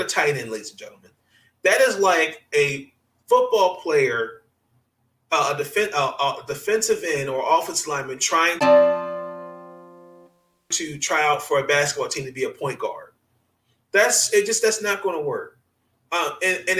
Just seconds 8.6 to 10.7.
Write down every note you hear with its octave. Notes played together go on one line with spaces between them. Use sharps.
F3 C4 D5 A5